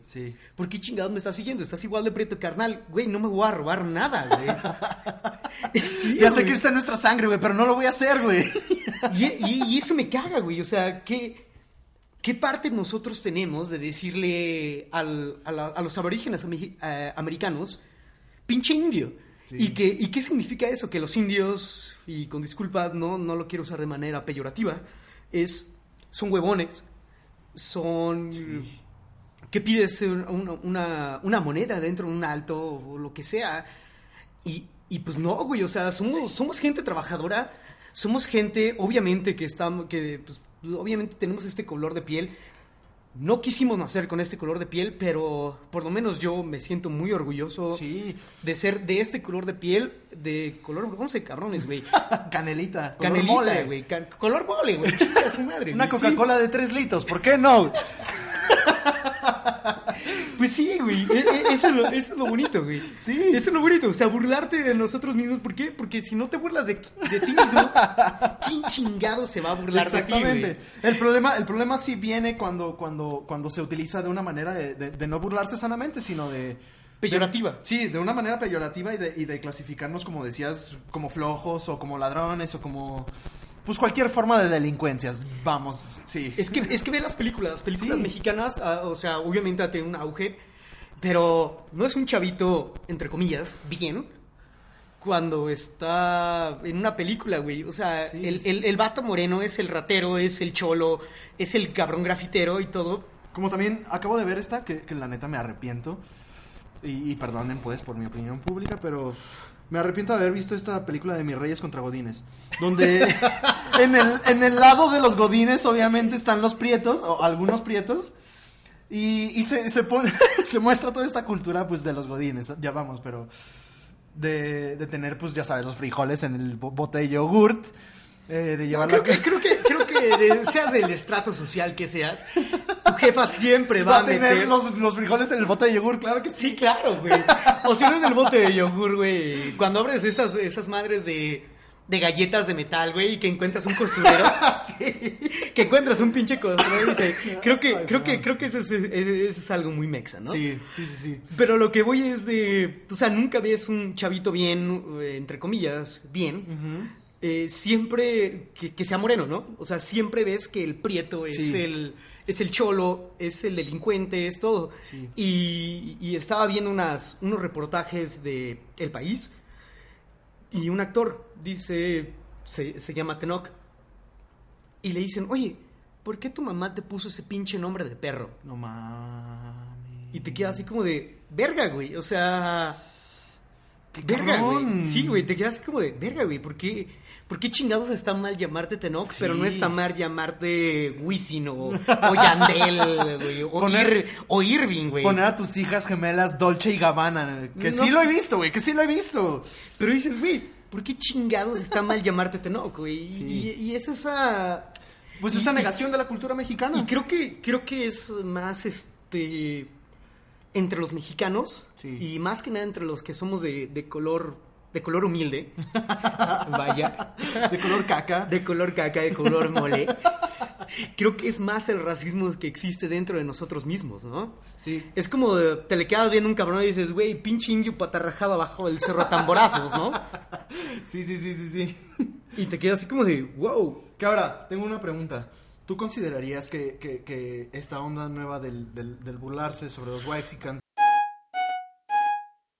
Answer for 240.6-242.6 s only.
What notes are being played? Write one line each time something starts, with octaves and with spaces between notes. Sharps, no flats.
G#5
F#5
G#5